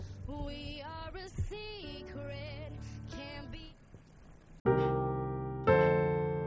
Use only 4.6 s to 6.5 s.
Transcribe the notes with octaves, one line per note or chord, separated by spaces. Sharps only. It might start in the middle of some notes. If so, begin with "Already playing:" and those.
C2 C3 D#3 G4 A#4
F2 D3 A4 C5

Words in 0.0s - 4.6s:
We are a secret, can't be.